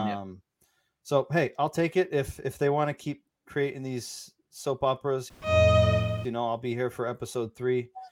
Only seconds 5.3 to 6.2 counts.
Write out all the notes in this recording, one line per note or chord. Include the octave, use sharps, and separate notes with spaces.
F2 A2 D#5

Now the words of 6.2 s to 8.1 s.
You know, I'll be here for episode three